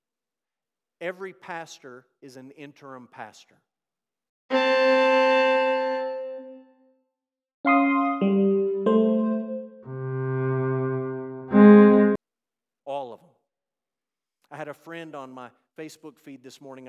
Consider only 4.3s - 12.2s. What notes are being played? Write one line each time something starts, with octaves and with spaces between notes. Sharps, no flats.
C4 A5
C#4 F5 C6 D#6
G3
A3 C5
C3
G#3 C4